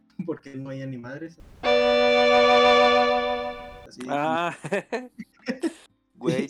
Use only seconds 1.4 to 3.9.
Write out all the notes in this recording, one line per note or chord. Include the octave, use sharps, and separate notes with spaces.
B3 D5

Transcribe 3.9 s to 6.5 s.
Así ah, güey.